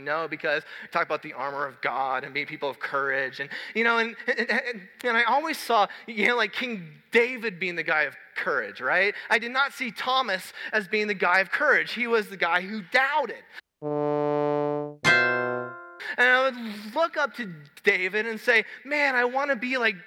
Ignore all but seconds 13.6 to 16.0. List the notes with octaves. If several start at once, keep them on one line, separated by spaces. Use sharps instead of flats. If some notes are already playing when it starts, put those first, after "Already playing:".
D3
B2 F4 C5 E5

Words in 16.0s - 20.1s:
And I would look up to David and say, man, I want to be like